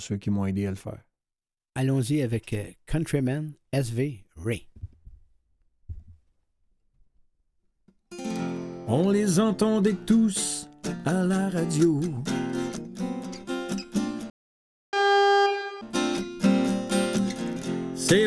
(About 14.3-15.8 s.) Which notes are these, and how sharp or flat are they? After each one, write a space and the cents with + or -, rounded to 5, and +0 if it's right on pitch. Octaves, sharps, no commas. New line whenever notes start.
G4 +40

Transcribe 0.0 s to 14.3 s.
ceux qui m'ont aidé à le faire. Allons-y avec euh, Countryman SV Ray. On les entendait tous à la radio.